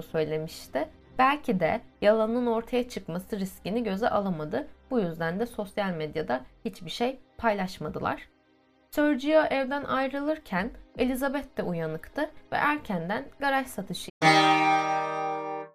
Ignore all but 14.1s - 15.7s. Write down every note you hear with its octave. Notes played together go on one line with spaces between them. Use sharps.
D#3 G3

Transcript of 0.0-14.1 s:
söylemişti. Belki de yalanın ortaya çıkması riskini göze alamadı. Bu yüzden de sosyal medyada hiçbir şey paylaşmadılar. Sergio evden ayrılırken Elizabeth de uyanıktı ve erkenden garaj satışı